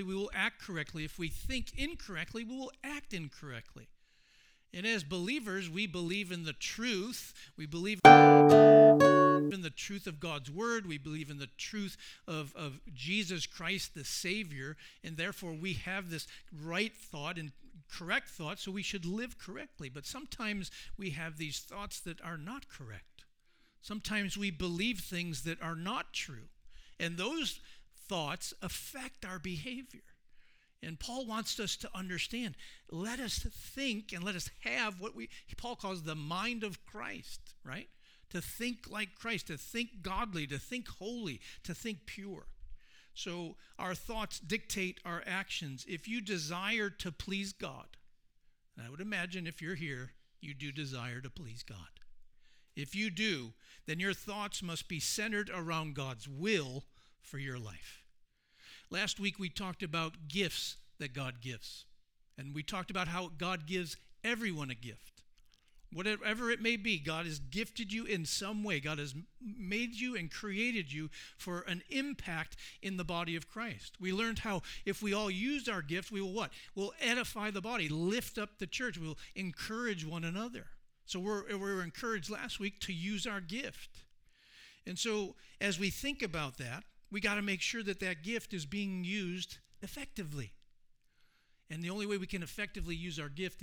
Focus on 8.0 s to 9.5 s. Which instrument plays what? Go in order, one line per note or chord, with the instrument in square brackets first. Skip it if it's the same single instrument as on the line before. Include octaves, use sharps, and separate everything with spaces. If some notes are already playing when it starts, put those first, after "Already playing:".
[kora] D3 [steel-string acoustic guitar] A#3 B3 D4 [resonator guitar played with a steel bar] G5
[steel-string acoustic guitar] A3 B3 D#5
F#4 C#5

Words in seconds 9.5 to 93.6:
in the truth of God's word. We believe in the truth of, of Jesus Christ, the Savior. And therefore, we have this right thought and correct thought, so we should live correctly. But sometimes we have these thoughts that are not correct. Sometimes we believe things that are not true. And those thoughts affect our behavior. And Paul wants us to understand. Let us think and let us have what we Paul calls the mind of Christ, right? To think like Christ, to think godly, to think holy, to think pure. So our thoughts dictate our actions. If you desire to please God, I would imagine if you're here, you do desire to please God. If you do, then your thoughts must be centered around God's will for your life. Last week we talked about gifts that God gives. And we talked about how God gives everyone a gift. Whatever it may be, God has gifted you in some way. God has made you and created you for an impact in the body of Christ. We learned how if we all use our gifts, we will what? We'll edify the body, lift up the church, we'll encourage one another. So we're, we were encouraged last week to use our gift. And so as we think about that, we got to make sure that that gift is being used effectively. And the only way we can effectively use our gift